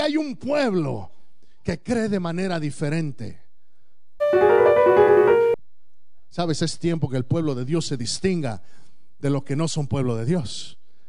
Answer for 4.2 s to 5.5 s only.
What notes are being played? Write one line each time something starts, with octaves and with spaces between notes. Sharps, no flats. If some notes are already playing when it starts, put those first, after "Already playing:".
Already playing: D5
F#4
G#4
A#4
B4
D5
B4
F#4
G#4
G#4
F#4
A#4